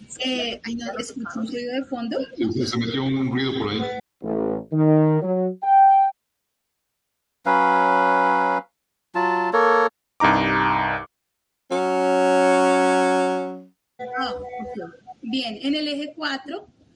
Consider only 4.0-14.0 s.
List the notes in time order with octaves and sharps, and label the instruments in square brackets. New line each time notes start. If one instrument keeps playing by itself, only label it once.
[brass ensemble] A1
D#3
F#3
G5
[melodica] F#3 C#4 B4 F5
F#3 F4 A5
A#3 A4 A#4 C#5
[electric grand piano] C2 G2 D#4 A#5 D6
[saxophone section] F#3 C#4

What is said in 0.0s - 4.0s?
Eh, ay, no, escucho un ruido de fondo. Se, metió un ruido por ahí.